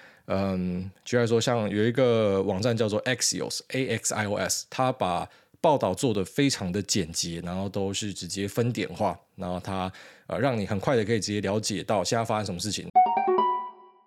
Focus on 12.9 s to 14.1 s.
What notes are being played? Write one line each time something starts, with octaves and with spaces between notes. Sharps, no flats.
F#5
A#5
G5
F#4
B5